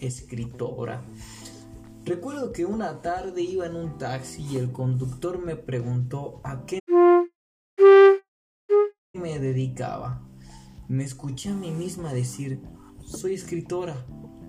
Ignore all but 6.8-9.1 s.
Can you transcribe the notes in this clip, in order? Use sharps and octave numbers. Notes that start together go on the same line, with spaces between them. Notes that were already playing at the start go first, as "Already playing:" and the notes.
F4
G4
G#4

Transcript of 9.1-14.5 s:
me dedicaba. Me escuché a mí misma decir, soy escritora.